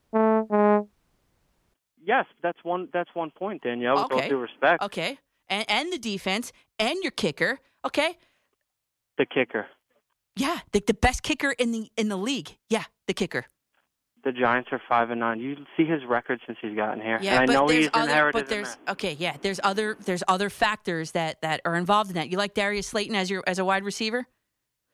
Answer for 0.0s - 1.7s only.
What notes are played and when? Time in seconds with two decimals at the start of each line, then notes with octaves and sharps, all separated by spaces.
0.13 A3
0.51 G#3